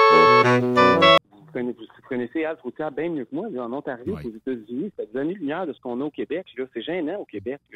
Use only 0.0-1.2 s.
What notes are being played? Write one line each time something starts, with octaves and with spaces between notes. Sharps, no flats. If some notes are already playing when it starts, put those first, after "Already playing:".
Already playing: A4 C#5
E2
B2
B2
B2
F#2 B4 D5
E3
C#5 E5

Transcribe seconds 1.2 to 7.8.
Vous connaissez, vous connaissez les haltes routières bien mieux que moi, là, en Ontario, Oui. aux États-Unis. Ça des années-lumière de ce qu'on a au Québec, là. C'est gênant au Québec, là.